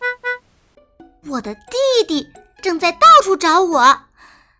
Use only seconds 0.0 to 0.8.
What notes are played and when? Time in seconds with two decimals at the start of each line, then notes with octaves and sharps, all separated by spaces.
0.02 B4
0.25 B4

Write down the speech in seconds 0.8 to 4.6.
我的弟弟正在到处找我。